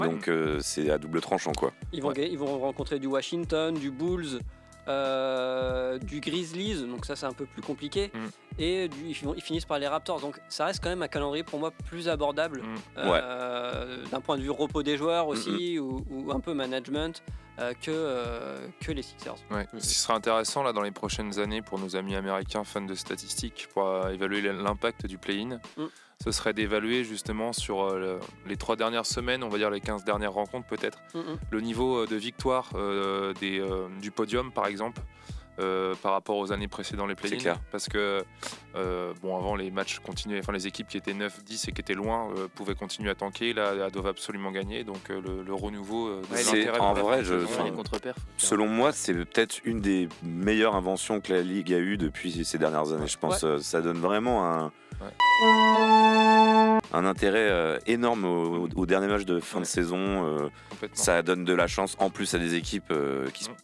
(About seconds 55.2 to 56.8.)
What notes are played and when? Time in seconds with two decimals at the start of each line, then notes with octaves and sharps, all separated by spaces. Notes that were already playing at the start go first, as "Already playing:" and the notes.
Already playing: B5
55.41 A3
55.77 A3 A5